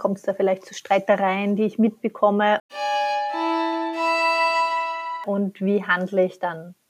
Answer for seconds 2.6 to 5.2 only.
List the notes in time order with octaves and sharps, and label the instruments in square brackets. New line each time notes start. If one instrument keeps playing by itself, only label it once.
[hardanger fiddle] D5 G#5
[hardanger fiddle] E4 [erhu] A5
[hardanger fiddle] E5 [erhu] B5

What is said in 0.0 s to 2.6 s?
Kommt es da vielleicht zu Streitereien, die ich mitbekomme?